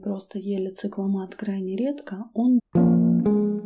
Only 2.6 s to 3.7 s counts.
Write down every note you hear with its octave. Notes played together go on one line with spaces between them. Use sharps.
F3 A#3 C#4
G#3